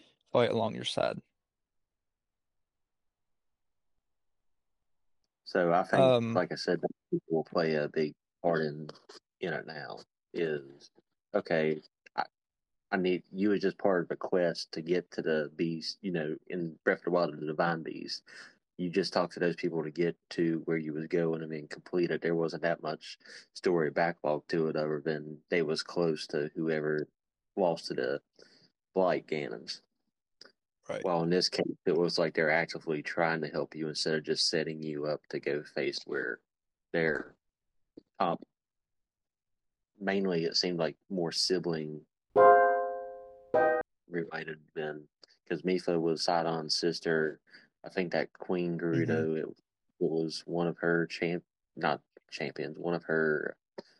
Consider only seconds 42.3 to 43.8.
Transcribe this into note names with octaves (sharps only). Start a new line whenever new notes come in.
G#4 C5 F5 B5
B4 D#5 G5